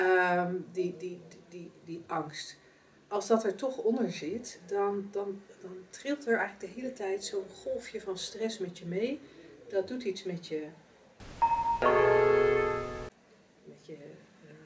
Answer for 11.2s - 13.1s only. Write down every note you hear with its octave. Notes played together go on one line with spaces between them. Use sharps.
A#5
B2 G#4 A4 B4 D#5 C#6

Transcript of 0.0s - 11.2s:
Um, die, die, die, die, die angst als dat er toch onder zit, dan, dan, dan trilt er eigenlijk de hele tijd zo'n golfje van stress met je mee. Dat doet iets met je,